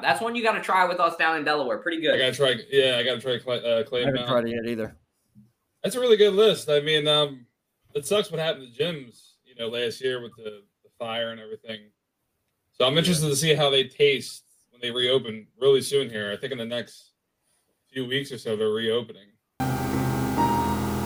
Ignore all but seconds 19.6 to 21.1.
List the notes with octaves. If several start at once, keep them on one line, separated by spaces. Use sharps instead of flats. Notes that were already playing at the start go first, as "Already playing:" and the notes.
Already playing: E1 E2 C3 G5
C3
E1 A#5